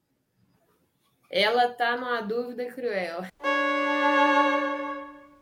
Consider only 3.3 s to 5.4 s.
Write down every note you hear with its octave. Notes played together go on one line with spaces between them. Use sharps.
D4 C#5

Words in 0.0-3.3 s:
Ela tá numa dúvida cruel.